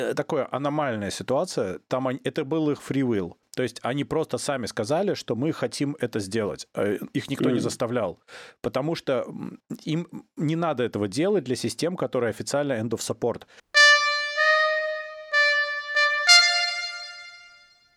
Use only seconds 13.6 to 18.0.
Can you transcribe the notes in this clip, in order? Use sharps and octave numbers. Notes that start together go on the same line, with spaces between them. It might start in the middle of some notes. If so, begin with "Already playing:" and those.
D5
D#5
D5
D5
F5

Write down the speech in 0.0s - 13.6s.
такая аномальная ситуация. Там это был их фривилл. То есть они просто сами сказали, что мы хотим это сделать. Э, их никто mm. не заставлял. Потому что им не надо этого делать для систем, которые официально end of support.